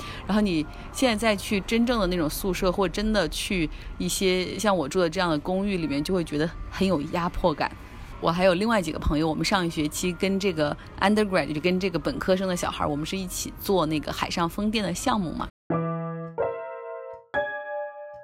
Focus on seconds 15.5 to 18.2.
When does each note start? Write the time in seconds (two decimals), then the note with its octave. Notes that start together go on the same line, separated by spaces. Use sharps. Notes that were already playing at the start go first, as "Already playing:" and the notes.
15.70 E3 E5 D6
16.38 A#4 C5 E5
17.34 D5 G#5 G#6